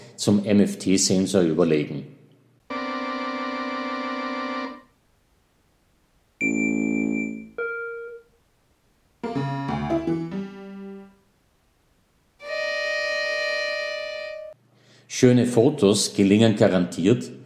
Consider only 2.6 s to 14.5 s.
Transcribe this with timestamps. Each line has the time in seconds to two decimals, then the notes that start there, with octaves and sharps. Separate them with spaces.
2.70 B3 C4 D4 A#4 D5
6.41 A1 D7
7.58 A#4
9.23 A#3
9.35 C#3
9.68 D2
9.90 E4
10.07 E3
10.31 G3
12.43 D5 D#5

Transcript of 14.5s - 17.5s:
Schöne Fotos gelingen garantiert